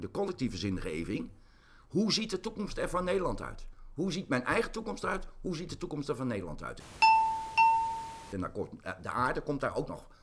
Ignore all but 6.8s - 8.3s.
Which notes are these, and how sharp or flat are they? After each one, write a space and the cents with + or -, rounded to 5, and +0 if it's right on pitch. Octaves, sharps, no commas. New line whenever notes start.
A5 +20
A5 +45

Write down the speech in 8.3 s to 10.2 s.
En daar komt, eh, de aarde komt daar ook nog